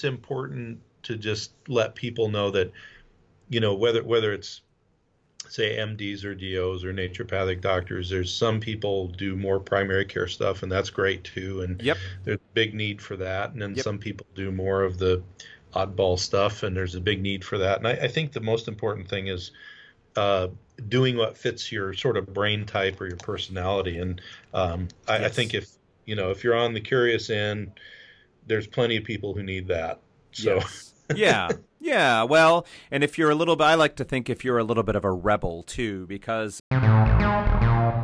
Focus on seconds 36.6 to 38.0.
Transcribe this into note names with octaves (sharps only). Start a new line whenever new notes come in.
C3
A2
A1
G#3
D#1
A#2